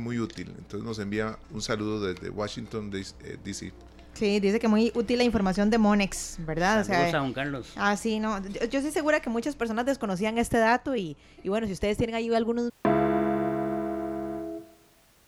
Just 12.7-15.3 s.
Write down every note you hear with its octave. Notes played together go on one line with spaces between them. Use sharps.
C#2 E4 G#4 E5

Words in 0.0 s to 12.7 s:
muy útil. Entonces nos envía un saludo desde Washington, D.C. Sí, dice que muy útil la información de Monex, ¿verdad? Saludos a don Carlos. Ah, sí, no. Yo, estoy segura que muchas personas desconocían este dato y, y, bueno, si ustedes tienen ahí algunos